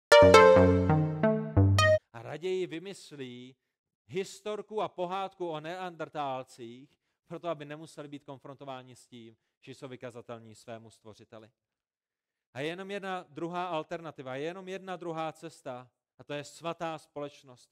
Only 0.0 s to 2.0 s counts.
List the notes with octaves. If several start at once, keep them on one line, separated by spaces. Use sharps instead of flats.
A#4 D5
F#2
A4 C5
F#2
D#3
A3
G2
D#5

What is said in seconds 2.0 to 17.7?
a raději vymyslí historku a pohádku o neandertálcích, proto aby nemuseli být konfrontováni s tím, že jsou vykazatelní svému stvořiteli. A je jenom jedna druhá alternativa, je jenom jedna druhá cesta, a to je svatá společnost,